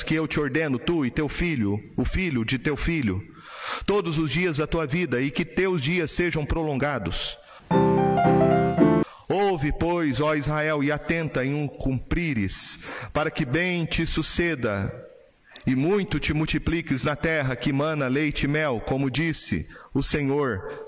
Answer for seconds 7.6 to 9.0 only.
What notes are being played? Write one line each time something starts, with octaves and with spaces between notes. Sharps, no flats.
E2 C3 G3 A5
G5
F5
E2 C3 G3 G5
E5
F5
E2 D3 F3 A3 E5